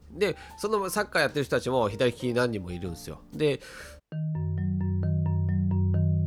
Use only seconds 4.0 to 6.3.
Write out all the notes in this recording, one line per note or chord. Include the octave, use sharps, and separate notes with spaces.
D#3
F#2
F#3
F#2
D#3
F#2
F#3
F#2
D#3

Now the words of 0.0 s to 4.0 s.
で、そのサッカーやってる人たちも左利き何人もいるんですよ。で、